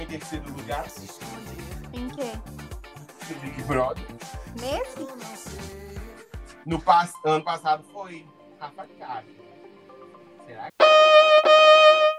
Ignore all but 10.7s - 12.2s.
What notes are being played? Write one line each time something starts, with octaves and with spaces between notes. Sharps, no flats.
D#5
D#5